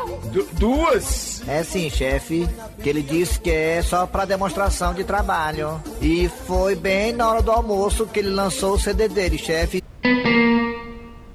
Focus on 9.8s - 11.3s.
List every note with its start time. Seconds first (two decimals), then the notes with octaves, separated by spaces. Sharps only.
10.05 B3
10.25 A#3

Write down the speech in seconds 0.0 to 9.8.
Du- duas? É sim, chefe. Que ele disse que é só pra demonstração de trabalho. E foi bem na hora do almoço que ele lançou o CD dele, chefe.